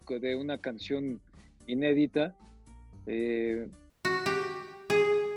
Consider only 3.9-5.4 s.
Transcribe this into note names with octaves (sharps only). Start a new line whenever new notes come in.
F#4
G4
G#4